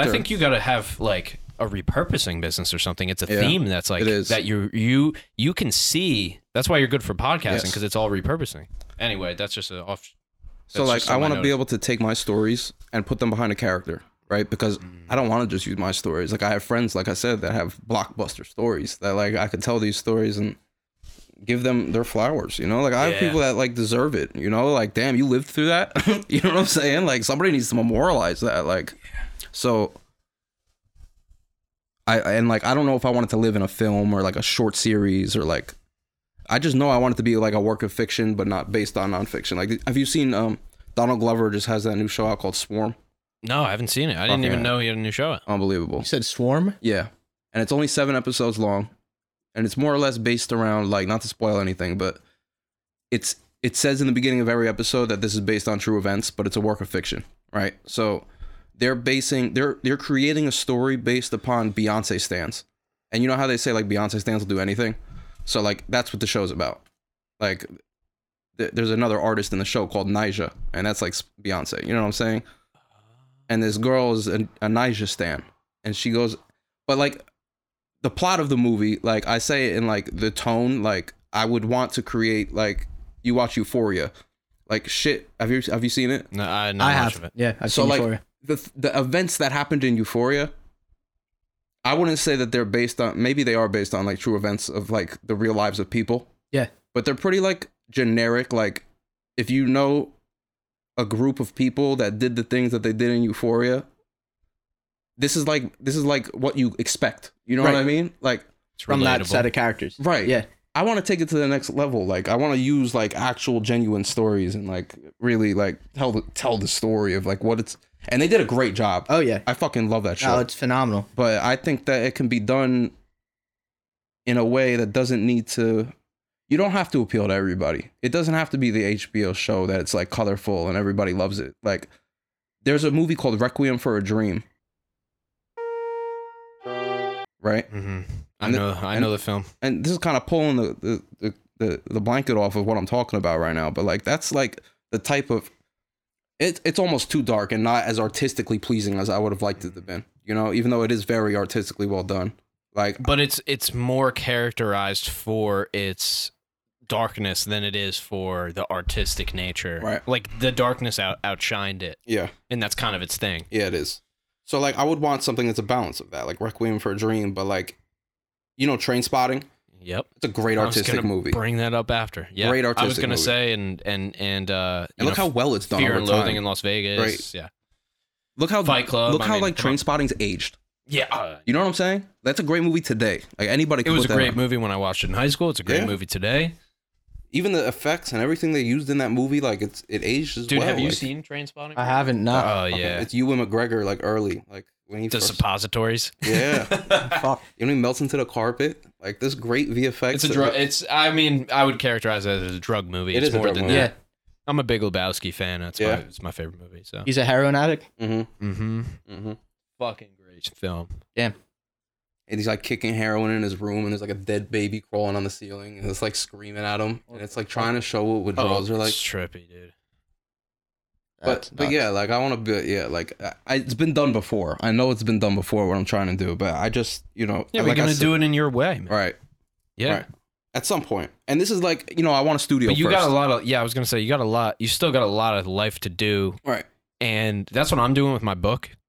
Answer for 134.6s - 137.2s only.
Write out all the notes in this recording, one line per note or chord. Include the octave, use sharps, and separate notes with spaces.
A#4
B2 G4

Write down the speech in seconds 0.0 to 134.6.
I think you got to have like a repurposing business or something. It's a Yeah, theme that's like that you you you can see. That's why you're good for podcasting Yes. because it's all repurposing. Anyway, that's just a off. So like I want to be able to take my stories and put them behind a character, right? Because Mm. I don't want to just use my stories. Like I have friends, like I said, that have blockbuster stories that like I could tell these stories and give them their flowers. You know, like I have Yeah. people that like deserve it. You know, like damn, you lived through that. you know what I'm saying? Like somebody needs to memorialize that. Like, so. I and like I don't know if I wanted to live in a film or like a short series or like I just know I want it to be like a work of fiction, but not based on nonfiction. Like, have you seen um, Donald Glover just has that new show out called Swarm? No, I haven't seen it. I didn't Fucking even know he had a new show out. Unbelievable. You said swarm. Yeah, and it's only seven episodes long, and it's more or less based around like not to spoil anything, but it's it says in the beginning of every episode that this is based on true events, but it's a work of fiction, right? So they're basing they're they're creating a story based upon Beyonce stands, and you know how they say like Beyonce stands will do anything, so like that's what the show's about. Like th- there's another artist in the show called Ni'Jah, and that's like Beyonce. You know what I'm saying? And this girl is a, a Ni'Jah stan, and she goes, but like the plot of the movie, like I say it in like the tone, like I would want to create like you watch Euphoria, like shit. Have you have you seen it? No, I not I much have. of it. Yeah, I've So, seen like- Euphoria. the the events that happened in Euphoria, I wouldn't say that they're based on. Maybe they are based on like true events of like the real lives of people. Yeah. but they're pretty like generic. Like if you know a group of people that did the things that they did in Euphoria, this is like this is like what you expect. You know what I mean? Like from that set of characters. right. Yeah. I want to take it to the next level. Like I want to use like actual genuine stories and like really like tell the tell the story of like what it's. And they did a great job. Oh yeah. I fucking love that oh, show. Oh, it's phenomenal. but I think that it can be done in a way that doesn't need to. You don't have to appeal to everybody. It doesn't have to be the HBO show that it's like colorful and everybody loves it. Like, there's a movie called Requiem for a Dream,